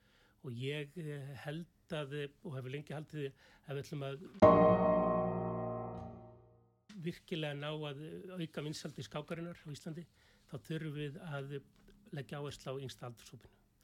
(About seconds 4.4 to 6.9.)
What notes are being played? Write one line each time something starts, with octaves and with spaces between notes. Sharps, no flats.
A#1 F#3 A#4 D#5 C6 C#6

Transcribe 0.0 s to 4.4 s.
Og ég eh, held að, og hefur lengi haldið ef við ætlum að